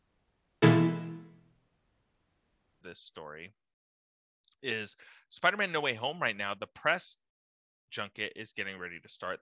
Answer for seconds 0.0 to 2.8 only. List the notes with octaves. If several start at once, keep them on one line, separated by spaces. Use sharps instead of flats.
B2 E3 G#3 A#3 E4 A4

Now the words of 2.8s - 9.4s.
this story is Spider-Man No Way Home right now. The press junket is getting ready to start.